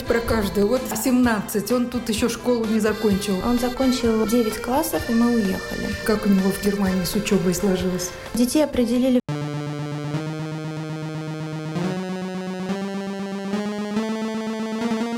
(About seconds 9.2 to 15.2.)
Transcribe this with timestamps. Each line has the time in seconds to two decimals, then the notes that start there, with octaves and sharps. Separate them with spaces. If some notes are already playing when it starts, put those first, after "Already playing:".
9.29 D3
10.14 D#3
11.75 F3
11.84 F#3
12.69 G3
13.53 G#3
13.96 A3
14.81 A#3
14.91 A3
15.00 A#3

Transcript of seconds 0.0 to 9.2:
про каждую. Вот 17, он тут еще школу не закончил. Он закончил 9 классов, и мы уехали. Как у него в Германии с учебой сложилось? Детей определили